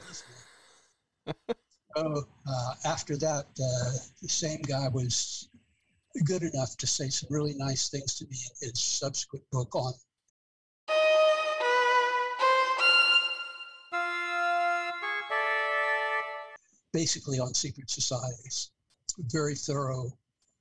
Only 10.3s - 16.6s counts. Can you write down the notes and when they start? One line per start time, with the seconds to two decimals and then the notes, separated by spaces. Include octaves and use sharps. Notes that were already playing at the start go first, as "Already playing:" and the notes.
10.88 D#5
11.61 B4
12.39 C5
12.80 F6
13.93 F4 F5 E6
15.02 G#4 C#6
15.30 A4 D5 E5